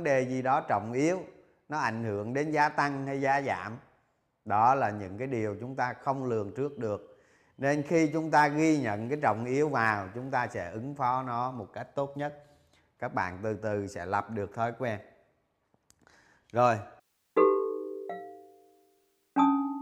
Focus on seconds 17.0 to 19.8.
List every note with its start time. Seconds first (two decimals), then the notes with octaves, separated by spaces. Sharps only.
17.37 D#4 F#4 G4 A4 B4
18.09 F5
19.36 C#4 D4 G#5 A5 D#6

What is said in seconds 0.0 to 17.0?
đề gì đó trọng yếu, nó ảnh hưởng đến giá tăng hay giá giảm. Đó là những cái điều chúng ta không lường trước được. Nên khi chúng ta ghi nhận cái trọng yếu vào, chúng ta sẽ ứng phó nó một cách tốt nhất. Các bạn từ từ sẽ lập được thói quen. Rồi,